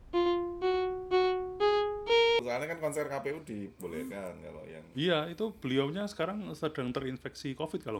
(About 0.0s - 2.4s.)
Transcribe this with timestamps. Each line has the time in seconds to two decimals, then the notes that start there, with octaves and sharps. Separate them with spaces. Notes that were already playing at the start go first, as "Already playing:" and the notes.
0.14 F4
0.63 F#4
1.12 F#4
1.61 G#4
2.08 A#4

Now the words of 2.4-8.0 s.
Soalnya kan konser KPU dibolehkan kalau yang Iya, itu beliaunya sekarang sedang terinfeksi COVID kalau